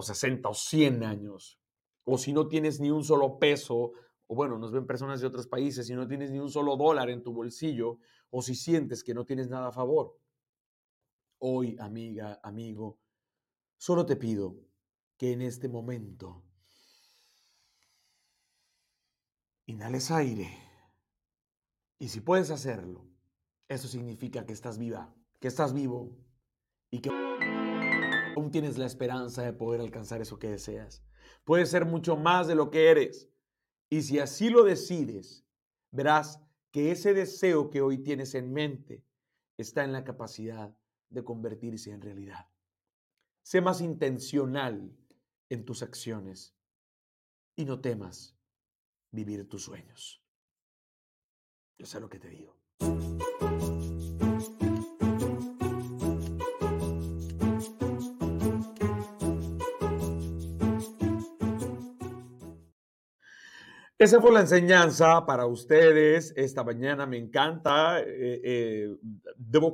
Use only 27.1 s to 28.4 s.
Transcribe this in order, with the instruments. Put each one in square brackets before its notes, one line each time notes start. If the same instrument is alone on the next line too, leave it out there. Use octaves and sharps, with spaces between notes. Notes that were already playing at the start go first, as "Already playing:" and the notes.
Already playing: [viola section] C#4 F#4 B4
[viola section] E3 A3 C4 [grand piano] B6
[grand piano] C7
B6
A#6
A6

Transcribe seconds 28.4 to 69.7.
aún tienes la esperanza de poder alcanzar eso que deseas. Puedes ser mucho más de lo que eres. Y si así lo decides, verás que ese deseo que hoy tienes en mente está en la capacidad de convertirse en realidad. Sé más intencional en tus acciones y no temas vivir tus sueños. Yo sé lo que te digo. Esa fue la enseñanza para ustedes esta mañana. Me encanta. Eh, eh, debo